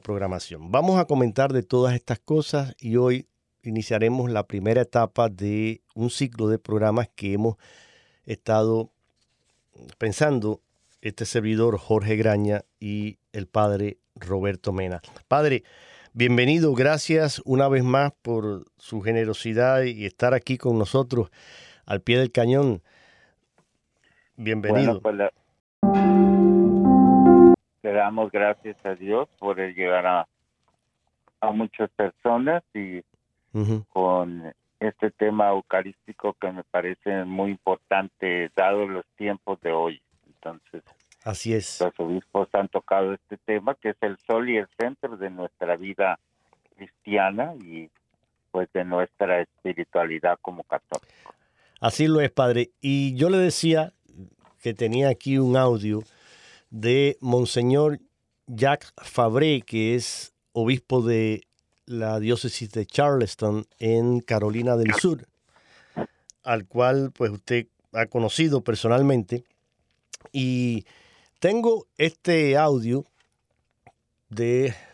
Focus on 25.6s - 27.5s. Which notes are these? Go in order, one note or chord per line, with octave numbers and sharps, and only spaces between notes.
G3
F4
F4
F4
G3
C4
C4
F4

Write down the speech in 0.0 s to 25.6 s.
programación. Vamos a comentar de todas estas cosas y hoy iniciaremos la primera etapa de un ciclo de programas que hemos estado pensando este servidor Jorge Graña y el padre Roberto Mena. Padre, bienvenido, gracias una vez más por su generosidad y estar aquí con nosotros al pie del cañón. Bienvenido. Bueno, pues